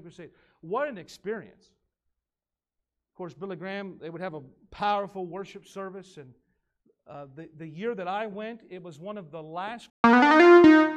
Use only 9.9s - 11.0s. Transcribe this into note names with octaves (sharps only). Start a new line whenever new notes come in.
A#3
B3
D4
D#4
F4
D#4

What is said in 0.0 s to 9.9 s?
crusade. What an experience course, Billy Graham, they would have a powerful worship service. And uh, the, the year that I went, it was one of the last